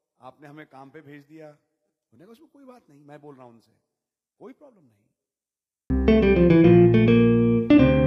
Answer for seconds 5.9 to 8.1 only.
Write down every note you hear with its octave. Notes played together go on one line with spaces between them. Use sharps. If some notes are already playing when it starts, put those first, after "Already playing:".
Already playing: C2 C3
A3
G3
F3
E3
A#1 A#2 F3
A3
A#3
D4
D2 C3 C4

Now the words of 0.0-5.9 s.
आपने हमें काम पे भेज दिया। उन्हें उसमें कोई बात नहीं, मैं बोल रहा हूँ उनसे। कोई प्रॉब्लम नहीं।